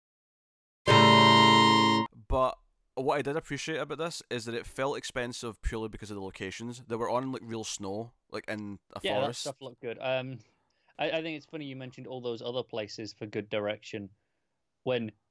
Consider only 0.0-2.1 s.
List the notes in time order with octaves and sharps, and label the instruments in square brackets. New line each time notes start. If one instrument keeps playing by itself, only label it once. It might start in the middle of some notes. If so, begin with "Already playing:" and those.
[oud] A2 C#3 G3 [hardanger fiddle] A#5 C6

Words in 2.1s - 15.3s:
but what I did appreciate about this is that it felt expensive purely because of the locations. They were on like real snow, like in a Yeah, that forest. stuff looked good. Um, I, I think it's funny you mentioned all those other places for good direction, when